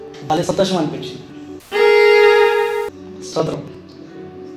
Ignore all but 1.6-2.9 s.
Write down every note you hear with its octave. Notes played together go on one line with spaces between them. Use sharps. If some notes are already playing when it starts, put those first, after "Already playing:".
G#4 A#4